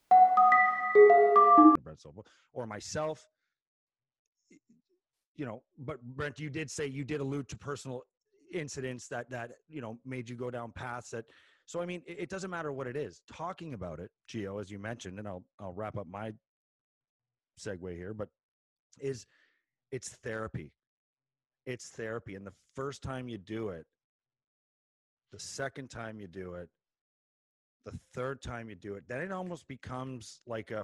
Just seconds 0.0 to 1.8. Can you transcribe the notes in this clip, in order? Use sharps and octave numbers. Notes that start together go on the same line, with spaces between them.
F#5
D#6
B6
G#4
F5
D6
D#4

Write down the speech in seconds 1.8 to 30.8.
to brent sopel or myself you know but brent you did say you did allude to personal incidents that that you know made you go down paths that so I mean, it, it doesn't matter what it is. Talking about it, Gio, as you mentioned, and I'll I'll wrap up my segue here, but is it's therapy. It's therapy, and the first time you do it, the second time you do it, the third time you do it, then it almost becomes like a.